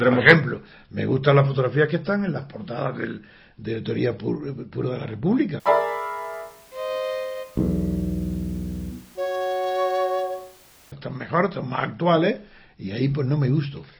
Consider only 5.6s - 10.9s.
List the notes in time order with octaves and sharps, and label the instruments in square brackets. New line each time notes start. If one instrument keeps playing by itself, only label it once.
[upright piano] G#4 A#4 D5 E5 B5
[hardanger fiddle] C5 D#5
[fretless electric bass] B1 E2
[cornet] F#4 [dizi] C#5